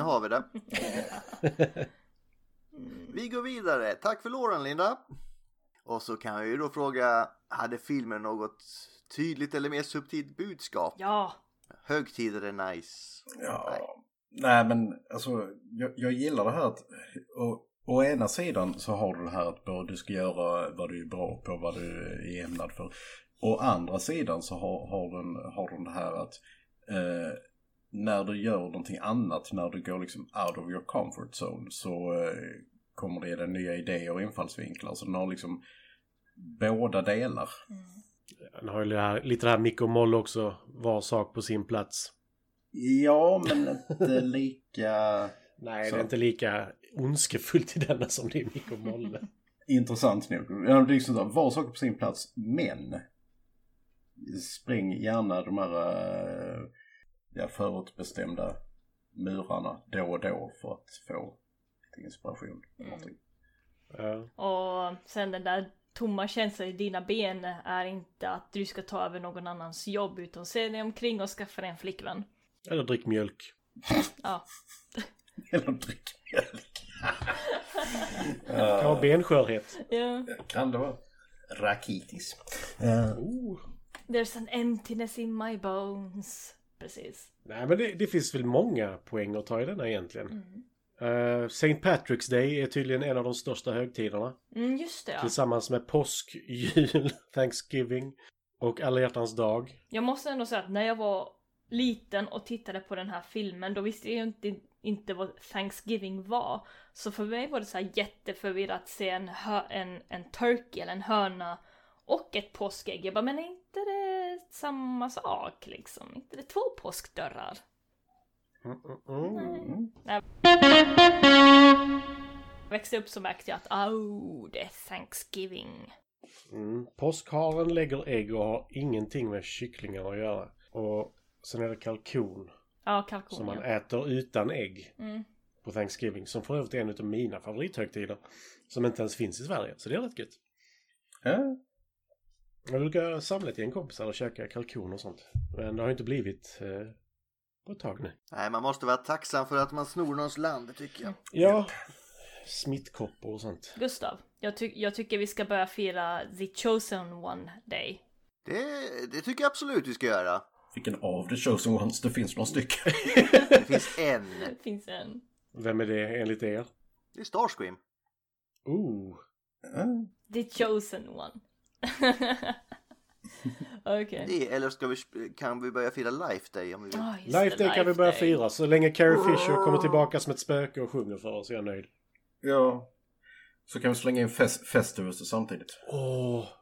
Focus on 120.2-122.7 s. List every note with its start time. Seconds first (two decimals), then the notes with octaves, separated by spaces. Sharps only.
120.45 F4
120.62 C#4
120.71 D#4
120.98 F4
121.23 C#4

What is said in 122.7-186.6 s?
växte upp så märkte jag att oh, det är Thanksgiving. Mm. Påskharen lägger ägg och har ingenting med kycklingar att göra. Och sen är det kalkon Ja, som kalkon man ja. äter utan ägg Mm. På Thanksgiving. Som för övrigt är en av mina favorithögtider. Som inte ens finns i Sverige. Så det är rätt gött. Ja. Jag brukar samla ett gäng kompisar och käka kalkon och sånt. Men det har inte blivit eh, på ett tag nu. Nej, man måste vara tacksam för att man snor någons land, det tycker jag. Ja, smittkoppor och sånt. Gustav, jag, ty- jag tycker vi ska börja fira the chosen one day. Det, det tycker jag absolut vi ska göra. Vilken av the chosen ones? Det finns några stycken. Det finns en. Det finns en. Vem är det enligt er? Det är Starscream. Oh, Ja. The chosen one. Okej. Det, eller ska vi, kan vi börja fira Life Day om vi vill? Just Life det, Day kan vi Life börja Day. fira. Så länge Carrie Fisher kommer tillbaka som ett spöke och sjunger för oss är jag nöjd. ja. Så kan vi slänga in fest- Festivus samtidigt. Åh,